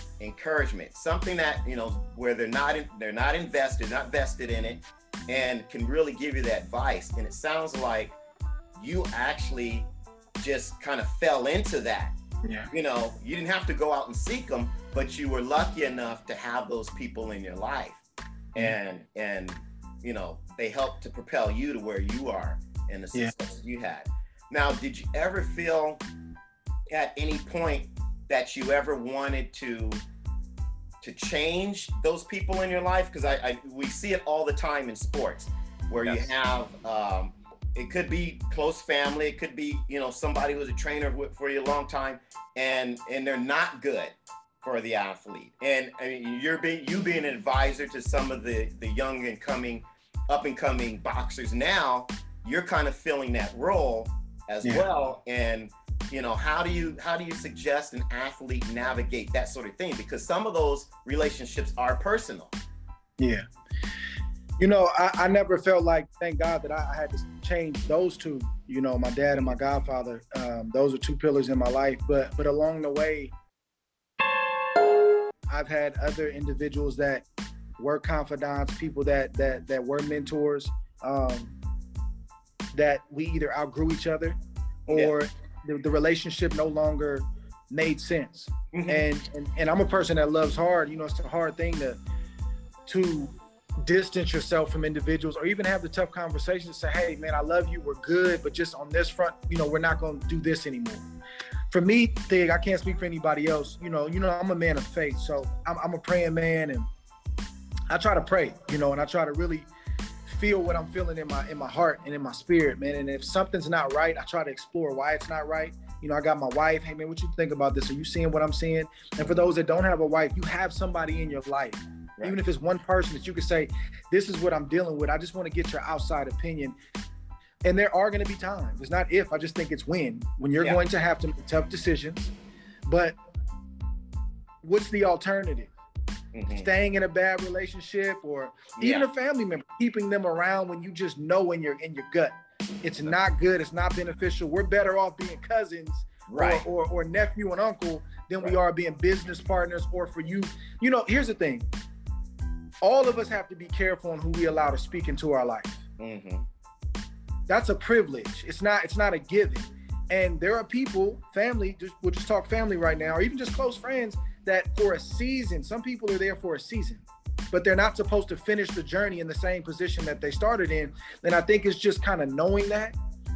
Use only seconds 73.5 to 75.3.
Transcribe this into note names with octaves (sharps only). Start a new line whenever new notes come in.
C5 C#5 A5
G#4 F5